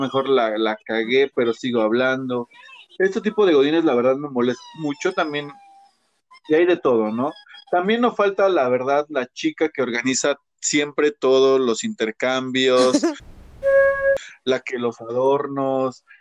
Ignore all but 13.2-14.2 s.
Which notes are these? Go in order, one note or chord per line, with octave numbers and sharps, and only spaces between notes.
C#5